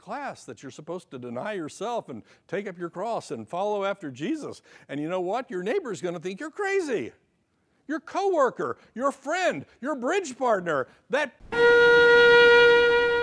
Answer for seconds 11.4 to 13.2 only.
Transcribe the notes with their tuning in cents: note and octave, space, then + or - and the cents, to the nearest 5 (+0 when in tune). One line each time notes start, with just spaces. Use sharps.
A#4 +40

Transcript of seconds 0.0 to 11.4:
class that you're supposed to deny yourself and take up your cross and follow after Jesus. And you know what? Your neighbor's going to think you're crazy. Your coworker, your friend, your bridge partner, that